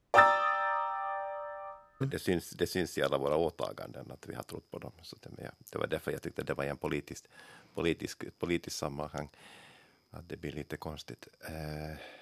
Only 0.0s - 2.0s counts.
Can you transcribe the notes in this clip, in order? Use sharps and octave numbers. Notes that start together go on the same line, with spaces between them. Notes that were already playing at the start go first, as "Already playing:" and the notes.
D5 G5 A#5 D#6 E6 A6